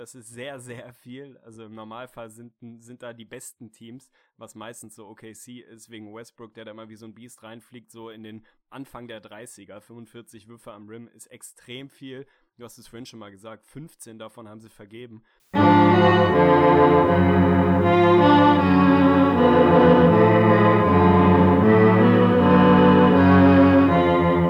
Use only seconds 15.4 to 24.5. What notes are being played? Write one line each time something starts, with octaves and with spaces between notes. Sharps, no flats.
G#2 F3 D4
F#4
F2 D3 F3
F#2 C#3 F3
G#2 F3 F4
D4
F#2 D3 F#3 C#4
F2 D3 F3 B3
B3
A2 F3 A3
G#3
F#2 D3 F3 G#3
A2 F#3 A3
B3
F#2 D3 F#3
F#2 C#3 F#3 C#4
F2 F3 F4